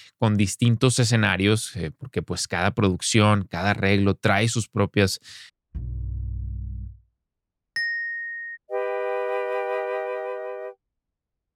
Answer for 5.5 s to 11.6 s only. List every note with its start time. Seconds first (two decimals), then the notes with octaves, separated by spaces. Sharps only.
5.75 B1 G2
7.76 A#6
8.70 G4 B4 D#5 G5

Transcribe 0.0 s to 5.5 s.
con distintos escenarios, porque pues cada producción, cada arreglo trae sus propias,